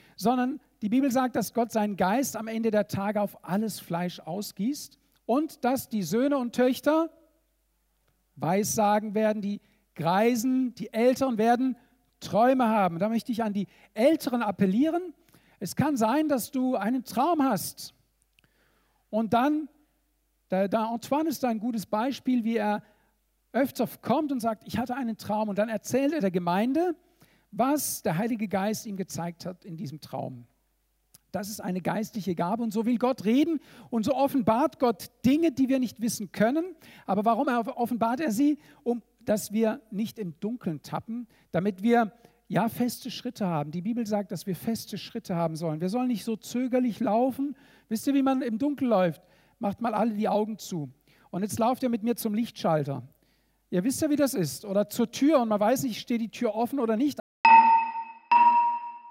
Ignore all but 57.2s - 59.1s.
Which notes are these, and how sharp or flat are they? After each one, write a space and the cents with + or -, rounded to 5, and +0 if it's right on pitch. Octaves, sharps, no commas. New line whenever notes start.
A#5 -45
A#5 +30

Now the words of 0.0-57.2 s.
sondern die Bibel sagt, dass Gott seinen Geist am Ende der Tage auf alles Fleisch ausgießt und dass die Söhne und Töchter Weissagen werden, die Greisen, die Älteren werden Träume haben. Da möchte ich an die Älteren appellieren. Es kann sein, dass du einen Traum hast und dann, da, da Antoine ist ein gutes Beispiel, wie er öfter kommt und sagt, ich hatte einen Traum und dann erzählt er der Gemeinde, was der Heilige Geist ihm gezeigt hat in diesem Traum. Das ist eine geistliche Gabe und so will Gott reden und so offenbart Gott Dinge, die wir nicht wissen können. Aber warum offenbart er sie? Um, dass wir nicht im Dunkeln tappen, damit wir ja feste Schritte haben. Die Bibel sagt, dass wir feste Schritte haben sollen. Wir sollen nicht so zögerlich laufen. Wisst ihr, wie man im Dunkeln läuft? Macht mal alle die Augen zu. Und jetzt lauft ihr mit mir zum Lichtschalter. Ihr wisst ja, wie das ist. Oder zur Tür und man weiß nicht, steht die Tür offen oder nicht.